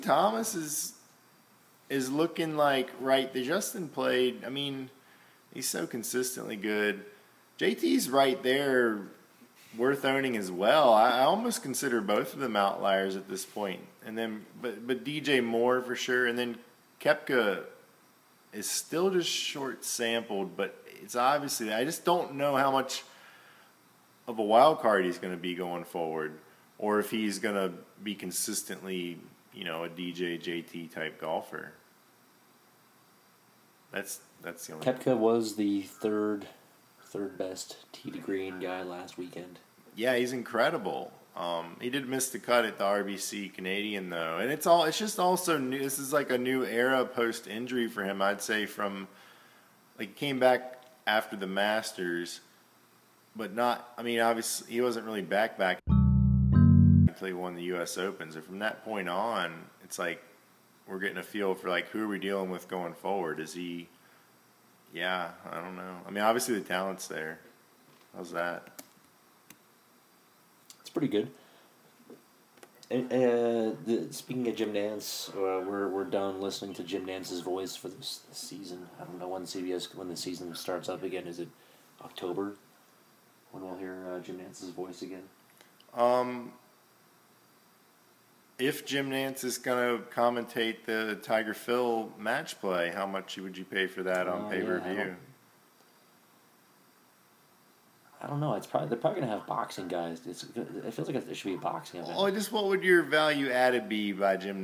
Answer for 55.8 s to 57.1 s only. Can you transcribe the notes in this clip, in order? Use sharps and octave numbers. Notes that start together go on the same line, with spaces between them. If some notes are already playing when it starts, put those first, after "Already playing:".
D2 C3 E3 G3
F#2 D3 F#3 A#3